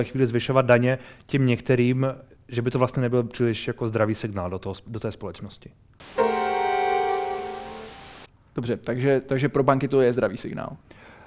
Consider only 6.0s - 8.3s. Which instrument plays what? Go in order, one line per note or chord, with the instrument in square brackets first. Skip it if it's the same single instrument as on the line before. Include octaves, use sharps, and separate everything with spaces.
[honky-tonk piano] A3 A#4 C5 [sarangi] G4 [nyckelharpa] G#4 F#5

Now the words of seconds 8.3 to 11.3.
Dobře, takže, takže pro banky to je zdravý signál.